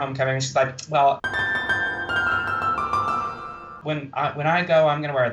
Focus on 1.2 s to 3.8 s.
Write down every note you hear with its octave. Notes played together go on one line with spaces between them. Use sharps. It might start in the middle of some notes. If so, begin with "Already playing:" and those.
G6
A6
G6
A6
G6
F6
G6
E6
F6
E6
E6
D6
D6
E6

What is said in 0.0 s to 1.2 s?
homecoming. She's like, well,